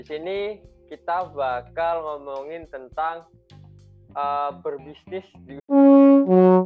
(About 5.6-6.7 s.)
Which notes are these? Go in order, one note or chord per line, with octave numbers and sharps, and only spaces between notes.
C#4
F#3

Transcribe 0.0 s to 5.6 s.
sini kita bakal ngomongin tentang uh, berbisnis di